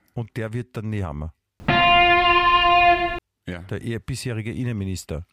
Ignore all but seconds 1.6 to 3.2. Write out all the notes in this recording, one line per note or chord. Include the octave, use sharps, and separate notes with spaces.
F4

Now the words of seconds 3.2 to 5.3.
Ja? der eher bisherige Innenminister.